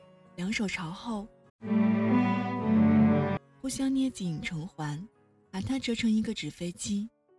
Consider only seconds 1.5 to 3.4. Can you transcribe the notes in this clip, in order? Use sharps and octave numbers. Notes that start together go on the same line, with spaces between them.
A2 G3 A3
B3
G2 D3 F#3 A3
G3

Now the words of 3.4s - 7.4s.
互相捏紧成环，把它折成一个纸飞机，